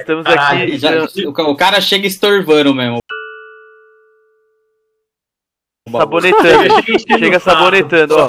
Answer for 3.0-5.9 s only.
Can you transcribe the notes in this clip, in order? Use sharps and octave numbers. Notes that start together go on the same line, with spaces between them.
A4 D6 F6 F#6 E7 F#7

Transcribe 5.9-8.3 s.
o sabonetando. Chega sabonetando, ó.